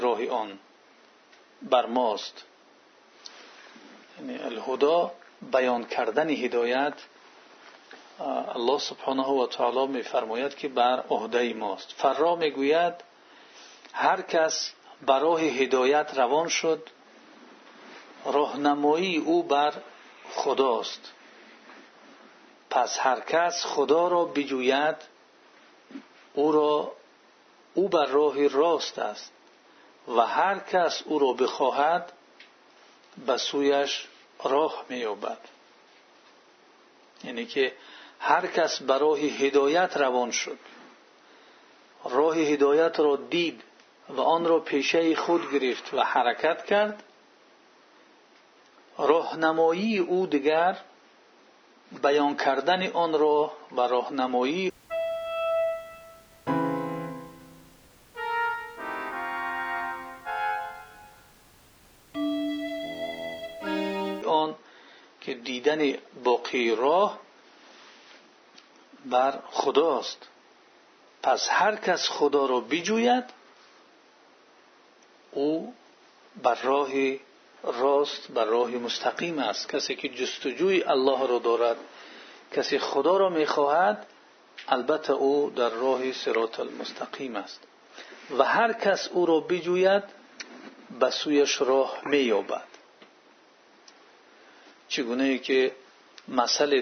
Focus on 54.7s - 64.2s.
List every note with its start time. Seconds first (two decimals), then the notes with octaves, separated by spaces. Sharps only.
54.91 E5
56.47 C#3 E3 C4 B5
58.17 A4 A#4
58.77 A3 C4 D#4 E4 F#4 G4
59.11 C4 F4 G4 F5 A#5 C#6
60.26 A4 C5 F5 F#5 G#5
62.15 D4 E5
62.83 E2
63.64 G3 D#4 F6 G#6